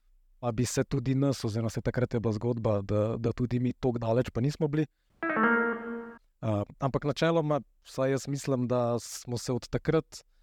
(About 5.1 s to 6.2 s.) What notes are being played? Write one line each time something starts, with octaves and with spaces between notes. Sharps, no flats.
E4
D#4
A3
A#3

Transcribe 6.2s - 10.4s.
Uh, ampak načeloma, vsaj jaz mislim, da smo se od takrat